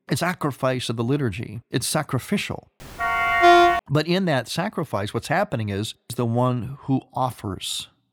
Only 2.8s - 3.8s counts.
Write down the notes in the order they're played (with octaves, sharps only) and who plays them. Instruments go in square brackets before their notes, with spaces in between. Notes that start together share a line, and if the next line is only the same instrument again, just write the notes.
[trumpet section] F#4 A#4 F5
[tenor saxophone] F4